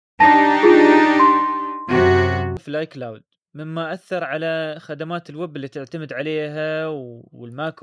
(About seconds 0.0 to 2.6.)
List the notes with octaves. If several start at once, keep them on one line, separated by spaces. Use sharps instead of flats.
D4 D#4 G4 A5 A#6
F4 G#4
C6
F#2 C3 F#4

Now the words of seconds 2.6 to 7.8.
في ال iCloud مما أثر على خدمات الويب اللي تعتمد عليها وال